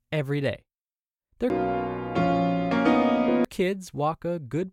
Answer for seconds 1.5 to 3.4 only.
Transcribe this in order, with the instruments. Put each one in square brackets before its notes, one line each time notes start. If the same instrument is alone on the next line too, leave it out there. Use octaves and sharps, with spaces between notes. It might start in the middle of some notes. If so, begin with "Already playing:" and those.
Already playing: [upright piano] B1 B2 F#3 A#3 D#4 [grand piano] C#4 F4
[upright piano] A#1 A#2 F3 [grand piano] C#4 F4
[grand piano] A#3 C#4
B3 D#4
[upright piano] F3 B3 F4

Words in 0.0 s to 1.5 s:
every day. Their